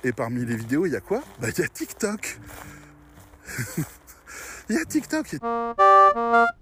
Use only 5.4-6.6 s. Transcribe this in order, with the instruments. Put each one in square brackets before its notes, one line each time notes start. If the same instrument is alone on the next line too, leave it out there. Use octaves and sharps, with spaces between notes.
[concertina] A#3
G4 D5
A#3
F5